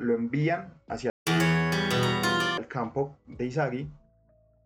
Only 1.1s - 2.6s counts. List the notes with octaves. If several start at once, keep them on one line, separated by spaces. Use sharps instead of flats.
E2
C#5
G3
B2
A#5
F4
D5